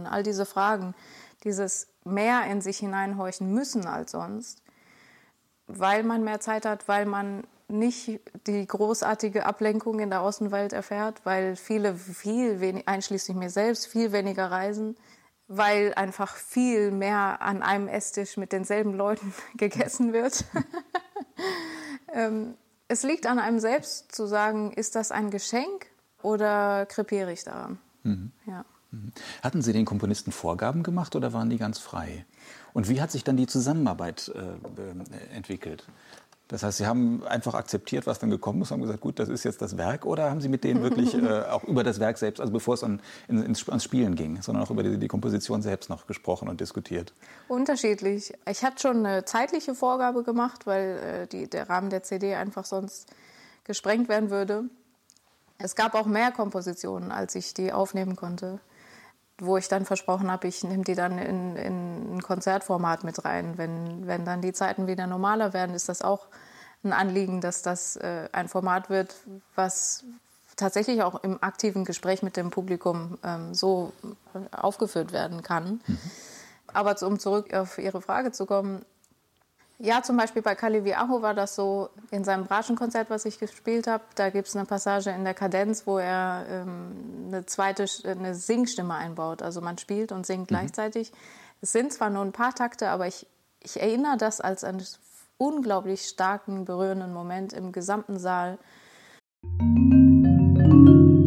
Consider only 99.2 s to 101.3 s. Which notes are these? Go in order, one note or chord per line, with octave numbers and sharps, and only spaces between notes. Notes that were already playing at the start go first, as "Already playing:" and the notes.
F2
D#3 A#3
F2 C4
D#3 C4
F#2
C#3 F3
F#2
C#3 F3
D#4
F#2 C#4
D#3 F4